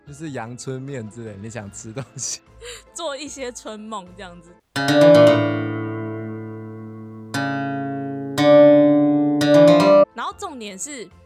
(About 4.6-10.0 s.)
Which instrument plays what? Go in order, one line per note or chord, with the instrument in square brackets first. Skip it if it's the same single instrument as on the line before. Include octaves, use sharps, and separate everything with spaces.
[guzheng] C#3
D3
E3
A#2
A2
C#3
D3
D3
E3
F3
G3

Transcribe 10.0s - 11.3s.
然后重点是。